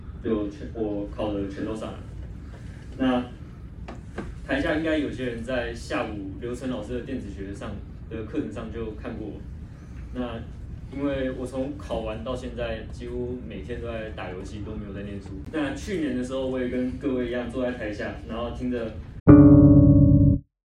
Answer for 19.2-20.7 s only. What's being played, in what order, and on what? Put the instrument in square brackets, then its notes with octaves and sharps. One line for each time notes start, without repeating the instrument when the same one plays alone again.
[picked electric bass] D1 G1 C#3 D4